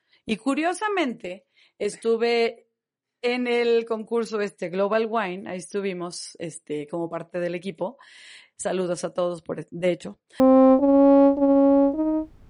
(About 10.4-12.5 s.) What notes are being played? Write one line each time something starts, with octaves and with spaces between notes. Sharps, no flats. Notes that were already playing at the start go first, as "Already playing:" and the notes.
Already playing: C4
C#4
C#4
D#4